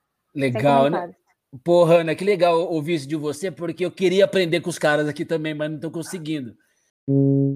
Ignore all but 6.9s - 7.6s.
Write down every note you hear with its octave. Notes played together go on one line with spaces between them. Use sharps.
C#3